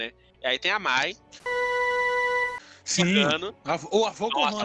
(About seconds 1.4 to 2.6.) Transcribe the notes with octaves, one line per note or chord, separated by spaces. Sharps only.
B4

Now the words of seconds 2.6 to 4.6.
Sim. chegando. A- O avô Nossa, Gohan.